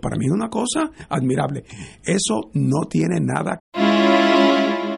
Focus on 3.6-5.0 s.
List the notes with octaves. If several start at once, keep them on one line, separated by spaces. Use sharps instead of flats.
G#3 C#4 E4 F4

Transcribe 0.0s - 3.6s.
para mí es una cosa admirable. Eso no tiene nada